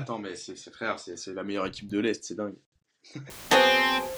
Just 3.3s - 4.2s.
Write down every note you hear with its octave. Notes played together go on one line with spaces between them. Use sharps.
F#3 B3 C4 G#4 C5 A5